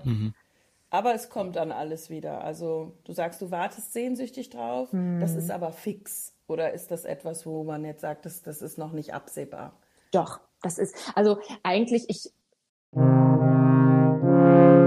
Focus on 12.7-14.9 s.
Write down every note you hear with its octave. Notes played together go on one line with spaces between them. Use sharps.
C3 D#3
C3 D#3
C#3 F3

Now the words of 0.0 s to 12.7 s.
Mhm. Aber es kommt dann alles wieder. Also du sagst, du wartest sehnsüchtig drauf. Mhm. Das ist aber fix. Oder ist das etwas, wo man jetzt sagt, das, das ist noch nicht absehbar? Doch, das ist, also eigentlich, ich,